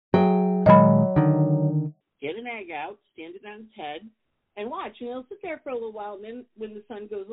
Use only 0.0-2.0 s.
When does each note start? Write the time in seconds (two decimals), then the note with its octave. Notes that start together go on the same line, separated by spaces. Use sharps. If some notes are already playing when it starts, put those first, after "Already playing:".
0.14 F#3 G#4 E5 G5
0.66 A#2 D#3 F#3 G#3 D#5 B5
1.16 D3 D#3